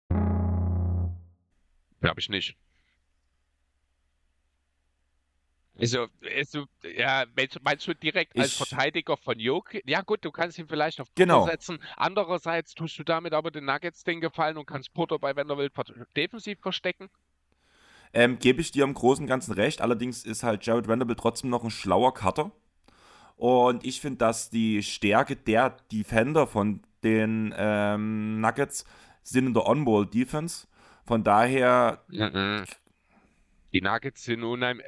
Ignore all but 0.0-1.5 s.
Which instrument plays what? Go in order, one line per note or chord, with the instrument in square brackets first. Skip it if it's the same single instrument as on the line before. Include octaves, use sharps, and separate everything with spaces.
[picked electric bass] F2 G#3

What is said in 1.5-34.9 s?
Glaube ich nicht. Also, also ja, meinst du direkt ich, als Verteidiger von Jokic? Ja gut, du kannst ihn vielleicht auf Putter genau. setzen. Andererseits tust du damit aber den Nuggets den Gefallen und kannst Putter bei Vanderbilt defensiv verstecken. Ähm, Gebe ich dir im Großen und Ganzen recht. Allerdings ist halt Jared Vanderbilt trotzdem noch ein schlauer Cutter. Und ich finde, dass die Stärke der Defender von den ähm, Nuggets sind in der On-Ball-Defense. Von daher mhm. Die Nuggets sind unheimlich.